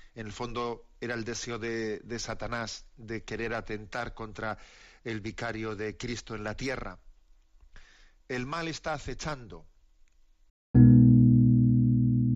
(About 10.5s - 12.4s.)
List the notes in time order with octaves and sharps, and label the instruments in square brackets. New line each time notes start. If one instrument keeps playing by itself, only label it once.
[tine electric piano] C2 B2 G#3 B3 D#4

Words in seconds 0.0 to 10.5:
En el fondo era el deseo de, Satanás de querer atentar contra el vicario de Cristo en la tierra. El mal está acechando,